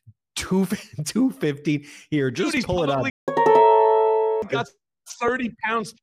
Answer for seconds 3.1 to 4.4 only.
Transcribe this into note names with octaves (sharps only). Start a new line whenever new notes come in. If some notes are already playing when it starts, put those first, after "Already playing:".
C#5
A#4
A4
E5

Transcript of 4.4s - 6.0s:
Got 30 pounds.